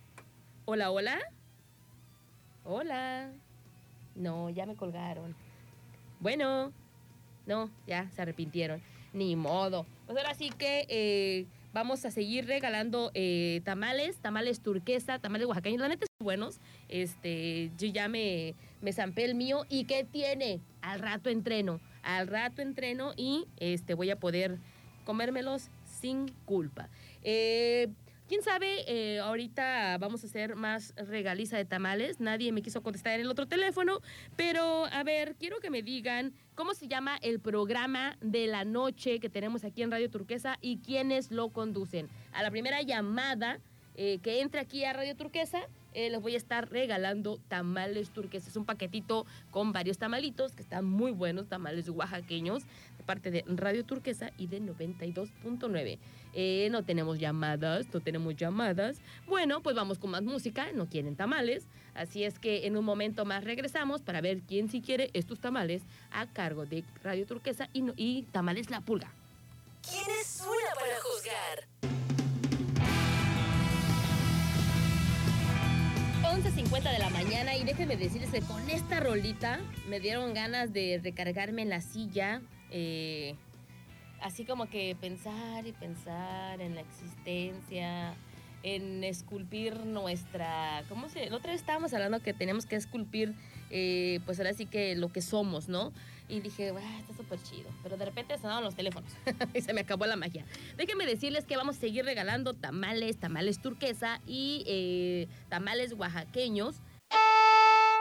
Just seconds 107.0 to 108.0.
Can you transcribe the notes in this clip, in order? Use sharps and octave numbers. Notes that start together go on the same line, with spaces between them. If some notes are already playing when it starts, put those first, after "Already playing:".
A4